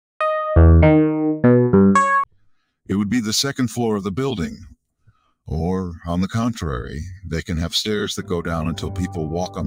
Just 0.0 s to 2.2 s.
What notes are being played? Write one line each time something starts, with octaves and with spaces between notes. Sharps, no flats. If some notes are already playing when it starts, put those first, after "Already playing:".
D#5
E2
D#3
B2
G2
C#5